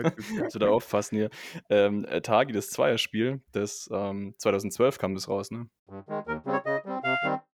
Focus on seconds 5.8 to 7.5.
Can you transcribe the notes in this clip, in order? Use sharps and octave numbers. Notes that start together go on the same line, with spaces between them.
G2
D#3 G#3
D#2 A#4
C#3 G3 C4
C#5
C#3 D#5
G3 C4
C3 F5
D#3 G3 C4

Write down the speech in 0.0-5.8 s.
also da aufpassen hier. Ähm, äh, Tagi, das Zweierspiel, das ähm, 2012 kam das raus, ne?